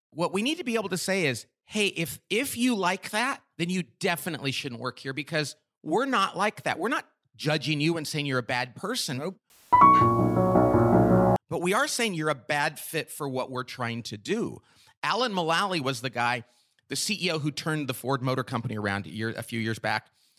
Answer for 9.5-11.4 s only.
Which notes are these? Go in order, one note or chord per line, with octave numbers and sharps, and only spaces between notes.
B5
B1 C#6
A#2
B1
F#3
B1
A#2
B1
F#3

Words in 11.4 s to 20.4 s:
But we are saying you're a bad fit for what we're trying to do. Alan Mulally was the guy, the CEO who turned the Ford Motor Company around a, year, a few years back.